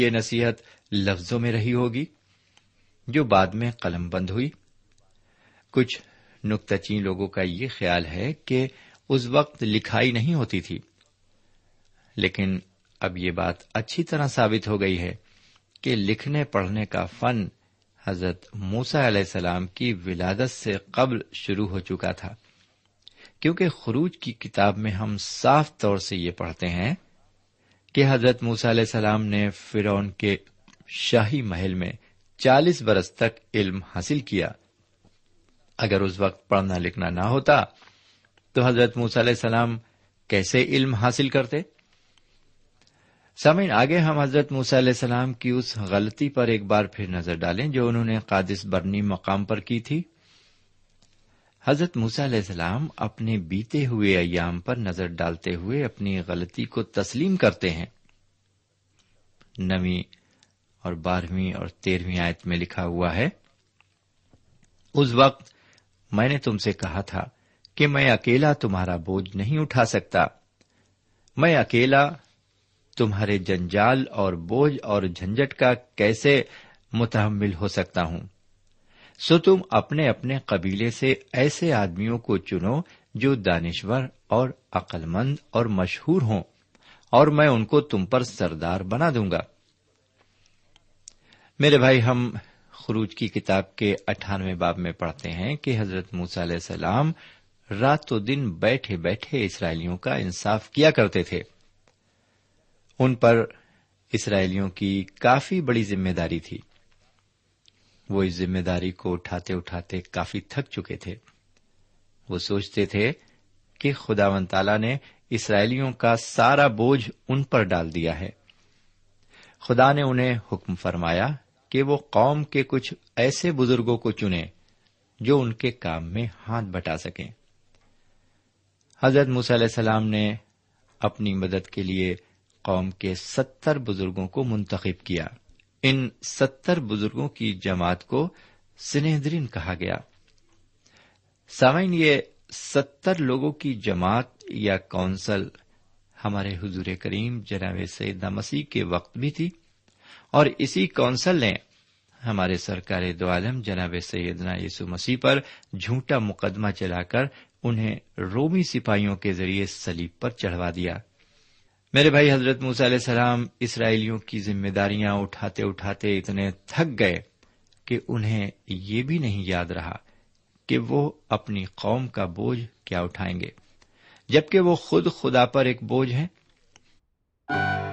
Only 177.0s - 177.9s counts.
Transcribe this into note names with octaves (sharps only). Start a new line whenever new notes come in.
G2 D3 F#5 G5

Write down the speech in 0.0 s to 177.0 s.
یہ نصیحت لفظوں میں رہی ہوگی، جو بعد میں قلم بند ہوئی۔ کچھ نکتچی لوگوں کا یہ خیال ہے کہ اس وقت لکھائی نہیں ہوتی تھی۔ لیکن اب یہ بات اچھی طرح ثابت ہو گئی ہے کہ لکھنے پڑھنے کا فن حضرت موسا علیہ السلام کی ولادت سے قبل شروع ہو چکا تھا۔ کیونکہ خروج کی کتاب میں ہم صاف طور سے یہ پڑھتے ہیں کہ حضرت موسا علیہ السلام نے فرون کے شاہی محل میں چالیس برس تک علم حاصل کیا۔ اگر اس وقت پڑھنا لکھنا نہ ہوتا تو حضرت موسیٰ علیہ السلام کیسے علم حاصل کرتے؟ سمعین آگے ہم حضرت موسیٰ علیہ السلام کی اس غلطی پر ایک بار پھر نظر ڈالیں جو انہوں نے قادس برنی مقام پر کی تھی۔ حضرت موسیٰ علیہ السلام اپنے بیتے ہوئے ایام پر نظر ڈالتے ہوئے اپنی غلطی کو تسلیم کرتے ہیں۔ نویں اور بارہویں اور تیرہویں آیت میں لکھا ہوا ہے، اس وقت میں نے تم سے کہا تھا کہ میں اکیلا تمہارا بوجھ نہیں اٹھا سکتا۔ میں اکیلا تمہارے جنجال اور بوجھ اور جھنجٹ کا کیسے متحمل ہو سکتا ہوں؟ سو تم اپنے اپنے قبیلے سے ایسے آدمیوں کو چنو جو دانشور اور عقل مند اور مشہور ہوں، اور میں ان کو تم پر سردار بنا دوں گا۔ میرے بھائی، ہم خروج کی کتاب کے اٹھانوے باب میں پڑھتے ہیں کہ حضرت موس علیہ السلام رات و دن بیٹھے بیٹھے اسرائیلیوں کا انصاف کیا کرتے تھے۔ ان پر اسرائیلیوں کی کافی بڑی ذمہ داری تھی۔ وہ اس ذمہ داری کو اٹھاتے اٹھاتے کافی تھک چکے تھے۔ وہ سوچتے تھے کہ خدا و تعالی نے اسرائیلیوں کا سارا بوجھ ان پر ڈال دیا ہے۔ خدا نے انہیں حکم فرمایا کہ وہ قوم کے کچھ ایسے بزرگوں کو چنے جو ان کے کام میں ہاتھ بٹا سکیں۔ حضرت علیہ السلام نے اپنی مدد کے لیے قوم کے ستر بزرگوں کو منتخب کیا۔ ان ستر بزرگوں کی جماعت کو سنہدرین کہا گیا۔ سامعین، یہ ستر لوگوں کی جماعت یا کونسل ہمارے حضور کریم جناب سیدہ مسیح کے وقت بھی تھی اور اسی کونسل نے ہمارے سرکار دو عالم جناب سیدنا یسو مسیح پر جھوٹا مقدمہ چلا کر انہیں رومی سپاہیوں کے ذریعے سلیب پر چڑھوا دیا۔ میرے بھائی حضرت موس علیہ السلام اسرائیلیوں کی ذمہ داریاں اٹھاتے اٹھاتے اتنے تھک گئے کہ انہیں یہ بھی نہیں یاد رہا کہ وہ اپنی قوم کا بوجھ کیا اٹھائیں گے۔ جبکہ وہ خود خدا پر ایک بوجھ ہے